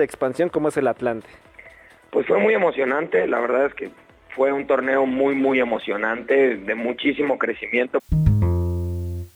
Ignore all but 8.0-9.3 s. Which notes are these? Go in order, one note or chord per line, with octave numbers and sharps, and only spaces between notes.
D#3
G#2
F2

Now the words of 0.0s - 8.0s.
de Expansión, como es el Atlante. Pues fue muy emocionante, la verdad es que fue un torneo muy, muy emocionante, de muchísimo crecimiento